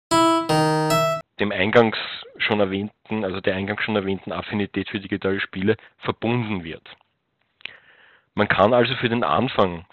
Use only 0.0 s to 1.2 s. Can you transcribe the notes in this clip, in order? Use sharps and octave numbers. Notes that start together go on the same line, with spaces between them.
E4
D#3
E5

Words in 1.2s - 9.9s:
dem eingangs schon erwähnten, also der eingangs schon erwähnten Affinität für digitale Spiele verbunden wird. Man kann also für den Anfang